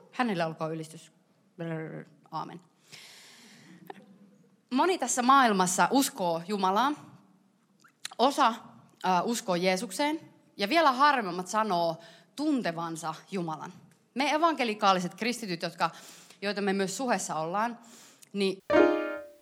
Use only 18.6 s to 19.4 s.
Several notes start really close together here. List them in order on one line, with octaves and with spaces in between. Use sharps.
D5 D#4 F4 G#4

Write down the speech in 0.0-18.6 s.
hänelle olkoon ylistys. Aamen. Moni tässä maailmassa uskoo Jumalaan. Osa äh, uskoo Jeesukseen. Ja vielä harvemmat sanoo tuntevansa Jumalan. Me evankelikaaliset kristityt, jotka, joita me myös suhessa ollaan, niin